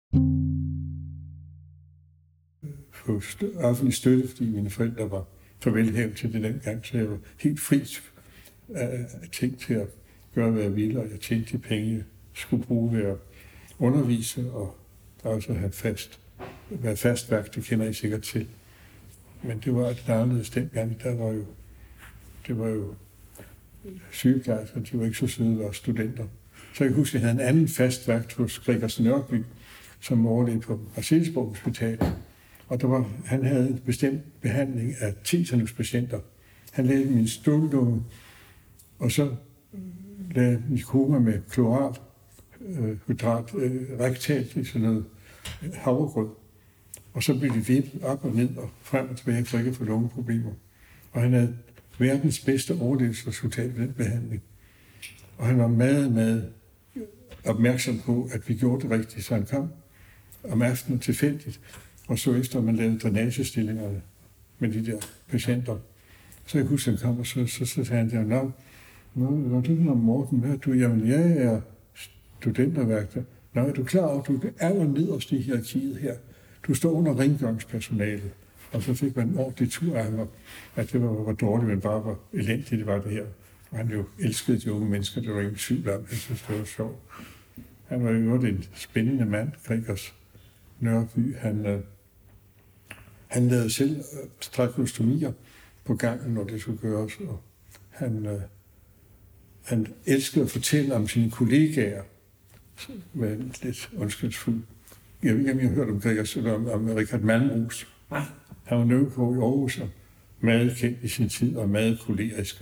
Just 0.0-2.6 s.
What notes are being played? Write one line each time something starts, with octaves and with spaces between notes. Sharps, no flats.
F2 D3 B3 C4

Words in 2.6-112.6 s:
få stø- offentlig støtte, fordi mine forældre var for velhævende til det dengang, så jeg var helt fri af ting til at gøre, hvad jeg ville, og jeg tjente de penge, jeg skulle bruge ved at undervise og også altså have fast, være fast værk, det kender I sikkert til. Men det var lidt anderledes dengang, der var jo, det var jo sygeplejersker, de var ikke så søde og studenter. Så jeg husker, at jeg havde en anden fast værk hos Gregers Nørby, som overlevede på Marcelsborg Hospital. Og der var, han havde en bestemt behandling af tetanuspatienter. Han lavede min stålunge, og så lavede min koma med klorat, øh, hydrat, øh, rektalt i sådan noget havregrød. Og så blev det vippet op og ned og frem og tilbage for ikke at få lungeproblemer. Og han havde verdens bedste overlevelsesresultat ved den behandling. Og han var meget, meget opmærksom på, at vi gjorde det rigtigt, så han kom om aftenen tilfældigt og så efter, at man lavede drænagestillinger med de der patienter. Så jeg husker, han kom, og så, så, så sagde han der, Nå, nu, når du hedder Morten, hvad er du? Jamen, jeg er studenterværkter. Nej, er du klar over, at du er det i hierarkiet her? Du står under rengøringspersonalet. Og så fik man en ordentlig tur af ham, at det var, var dårligt, men bare hvor elendigt, det var det her. Og han jo elskede de unge mennesker, det var ingen tvivl om. Jeg synes, det var sjovt. Han var jo en spændende mand, Gregers Nørby. Han, øh, han lavede selv øh, trakostomier på gangen, når det skulle gøres. Og han, øh, han elskede at fortælle om sine kollegaer med lidt ondskabsfuld. Jeg ved ikke, om I har hørt om Gregers, eller om, om Richard Malmros. Han var nødvendig i Aarhus og meget kendt i sin tid, og meget kolerisk.